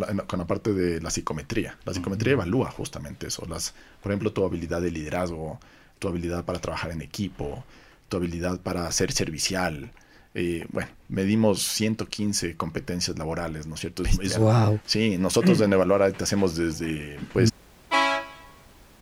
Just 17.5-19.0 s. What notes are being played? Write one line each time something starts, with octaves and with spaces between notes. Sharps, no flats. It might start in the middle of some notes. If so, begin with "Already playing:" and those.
C#4 E4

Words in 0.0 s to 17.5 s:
con la parte de la psicometría. La psicometría evalúa justamente eso. Las, por ejemplo, tu habilidad de liderazgo, tu habilidad para trabajar en equipo, tu habilidad para ser servicial, eh, bueno, medimos 115 competencias laborales, ¿no es cierto? wow. Sí, nosotros en Evaluar te hacemos desde, puede mm.